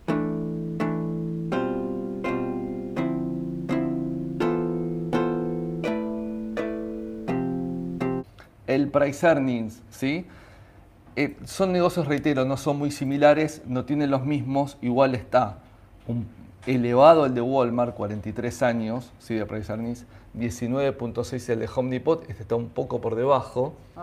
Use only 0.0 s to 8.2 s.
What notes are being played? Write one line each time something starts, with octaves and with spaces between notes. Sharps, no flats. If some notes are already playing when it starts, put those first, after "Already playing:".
E3 A3 D4
E3 A3 D4
B2 G3 C4 F4 C5
B2 G3 C4 F4 C5
D3 F3 C4 E4
D3 F3 C4 E4
E3 B3 F4 A4 C5
E3 B3 F4 A4 C5
A3 E4 B4 D5
A3 E4 B4 D5
C3 F3 C4 G4
C3 F3 C4 G4